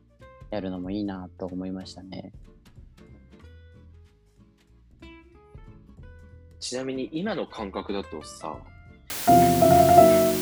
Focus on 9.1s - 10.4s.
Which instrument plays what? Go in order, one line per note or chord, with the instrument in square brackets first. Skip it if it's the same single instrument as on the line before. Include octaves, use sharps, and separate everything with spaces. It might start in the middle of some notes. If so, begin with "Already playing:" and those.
[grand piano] E2 C3 F3 [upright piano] F5
[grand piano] F2 C#3 F#3 [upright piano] E5
[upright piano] F5
E5
F5
[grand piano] F#3 A#3 D#4 [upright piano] E5